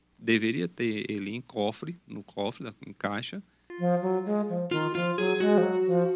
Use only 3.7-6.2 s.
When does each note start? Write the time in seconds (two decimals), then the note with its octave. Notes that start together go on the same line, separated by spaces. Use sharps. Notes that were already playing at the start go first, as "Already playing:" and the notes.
Already playing: F4
3.79 F3
4.02 F#3
4.26 G#3
4.49 F3
4.71 D#3 F4
4.95 F3 F4
5.18 F#3 G#4
5.40 G#3 F#4
5.58 F3
5.63 F#3
5.87 F3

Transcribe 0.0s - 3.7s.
deveria ter ele em cofre, no cofre, em caixa,